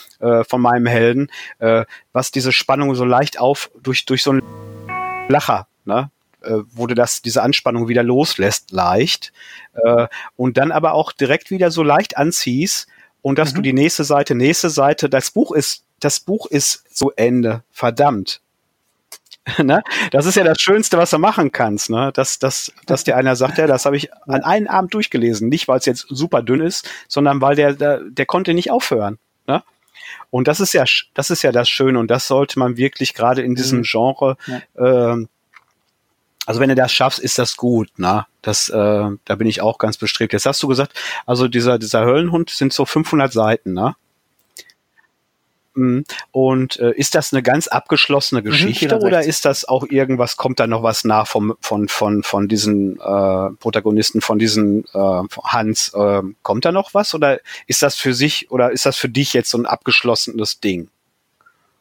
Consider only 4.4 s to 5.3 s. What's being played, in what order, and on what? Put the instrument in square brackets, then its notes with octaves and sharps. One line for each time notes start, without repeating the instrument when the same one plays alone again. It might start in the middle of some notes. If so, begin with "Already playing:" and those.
Already playing: [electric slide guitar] G#2 E3 A#3
F#4